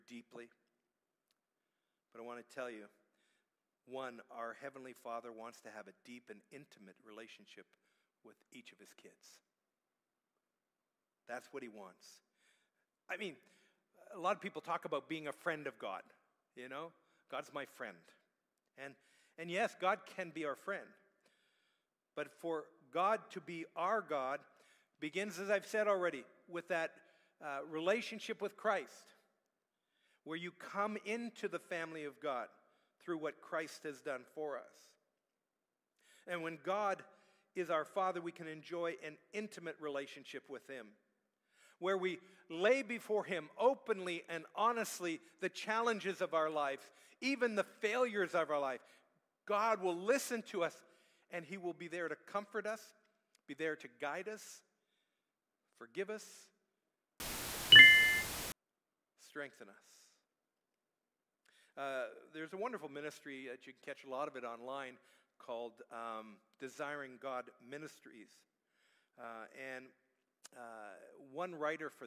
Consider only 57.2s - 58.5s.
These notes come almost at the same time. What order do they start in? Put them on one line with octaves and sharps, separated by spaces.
F#7 A6 C7